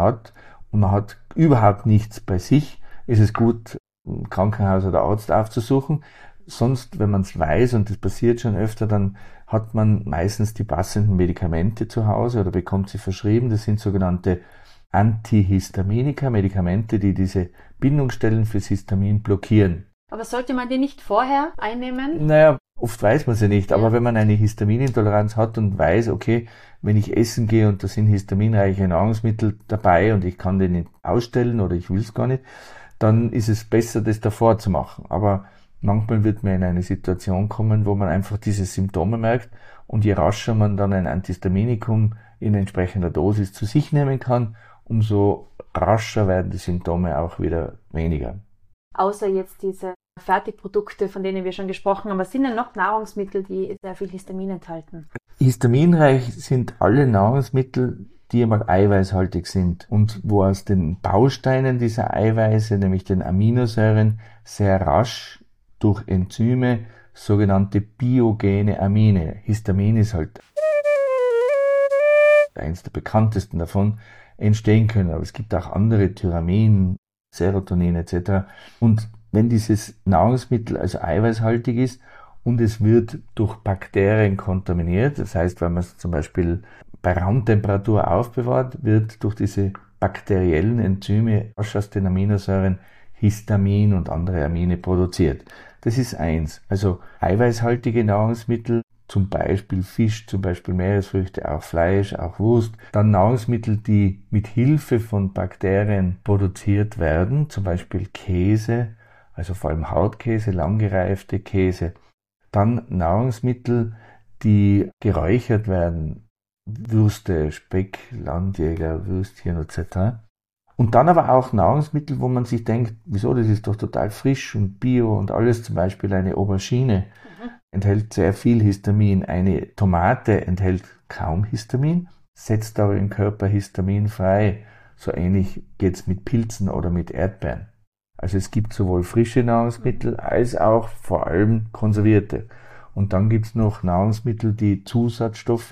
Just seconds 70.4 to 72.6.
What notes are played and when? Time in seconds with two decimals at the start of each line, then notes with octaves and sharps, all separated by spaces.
70.57 D5
70.61 D#5
70.72 D5
70.84 D5
70.96 C#5
71.07 C5
71.18 B4
71.31 A#4
71.41 B4
71.49 D5
71.54 C#5
71.90 C#5
72.00 D5